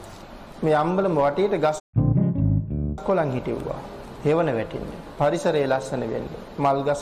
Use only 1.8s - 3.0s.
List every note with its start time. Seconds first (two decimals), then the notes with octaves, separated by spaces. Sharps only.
1.96 A#1 A2 D3 C4
2.15 C#3 F3 G3 G#3
2.35 G#1 C#4
2.71 D2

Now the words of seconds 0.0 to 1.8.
මේ අම්බලම වටේට ගස්